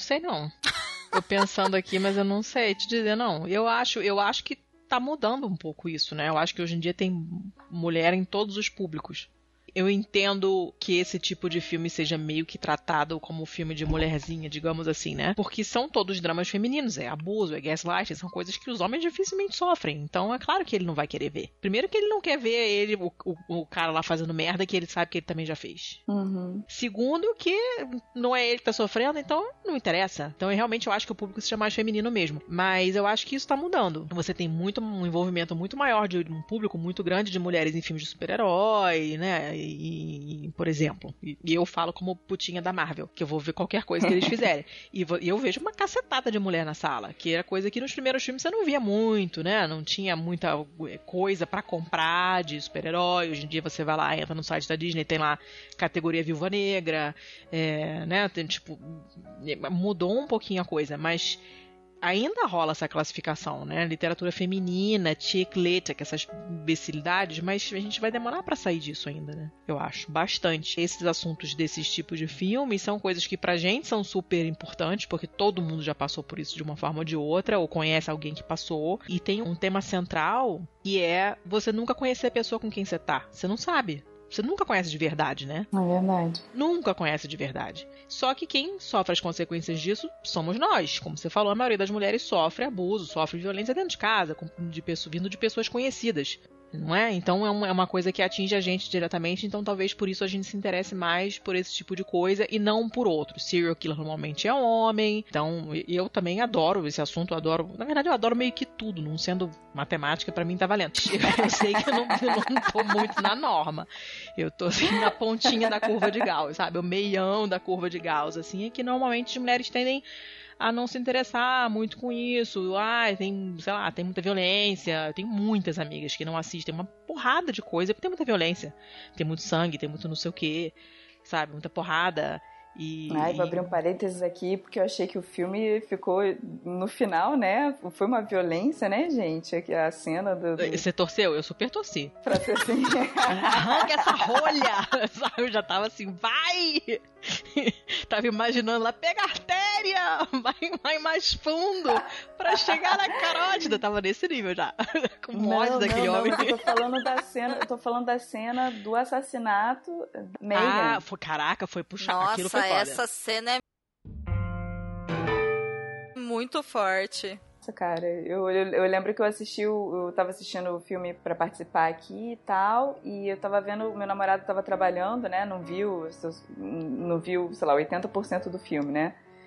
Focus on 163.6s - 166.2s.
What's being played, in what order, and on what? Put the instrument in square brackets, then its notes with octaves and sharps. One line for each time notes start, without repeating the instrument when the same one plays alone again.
[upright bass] D2 G3
[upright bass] F1 G2 [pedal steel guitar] F3
[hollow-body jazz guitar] D#2 A#2 E3
[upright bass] A2 C3 [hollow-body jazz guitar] A4 B5 [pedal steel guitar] D5 G5 D#6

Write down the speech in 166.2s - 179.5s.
muito forte. Nossa, cara, eu, eu, eu, lembro que eu assisti, eu tava assistindo o filme para participar aqui e tal, e eu tava vendo, meu namorado tava trabalhando, né, não viu, não viu, sei lá, 80% do filme, né,